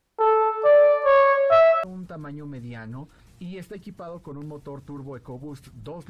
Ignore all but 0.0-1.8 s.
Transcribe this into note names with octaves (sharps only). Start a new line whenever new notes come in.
A4
D5
C#5
E5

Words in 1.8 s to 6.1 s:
un tamaño mediano y está equipado con un motor turbo EcoBoost 2